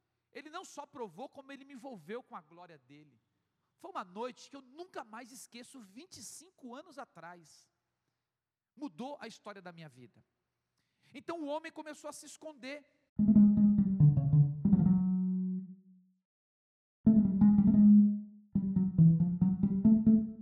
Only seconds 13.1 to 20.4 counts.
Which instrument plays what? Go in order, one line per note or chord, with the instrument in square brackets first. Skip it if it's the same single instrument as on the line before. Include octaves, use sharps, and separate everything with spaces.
[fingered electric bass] G#3
A3
G#3
G#3
G3
D3
C#3
D3
G3
F#3
F3
F#3
A3
G#3
G3
G#3
G3
A3
G#3
G3
F#3
E3
F3
F#3
G3
A3
A3